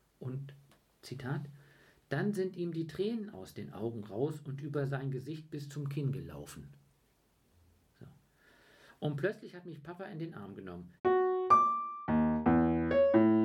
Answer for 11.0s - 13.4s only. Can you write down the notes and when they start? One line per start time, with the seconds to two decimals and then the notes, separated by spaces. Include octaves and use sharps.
11.05 F#4
11.50 D6
12.08 D#2
12.46 E2
12.91 C#5
13.14 A2